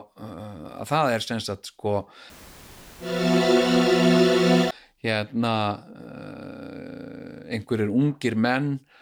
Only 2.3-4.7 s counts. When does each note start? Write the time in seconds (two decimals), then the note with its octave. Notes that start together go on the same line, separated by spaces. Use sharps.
2.99 F3 B3 F#4 E5 F6 A6